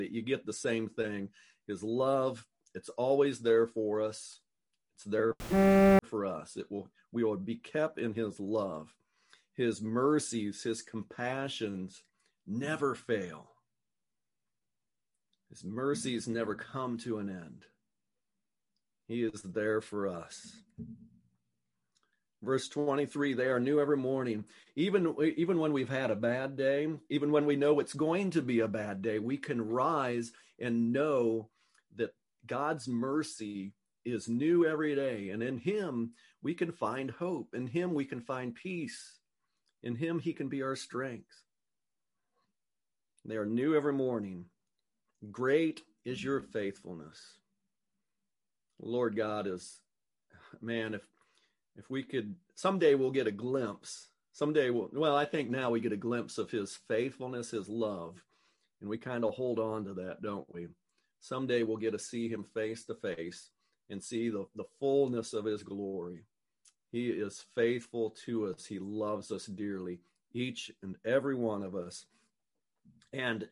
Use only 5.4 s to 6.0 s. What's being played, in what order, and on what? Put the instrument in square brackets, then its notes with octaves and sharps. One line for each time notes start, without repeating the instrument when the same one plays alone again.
[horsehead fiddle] G3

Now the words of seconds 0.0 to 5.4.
it, you get the same thing. His love, it's always there for us. It's there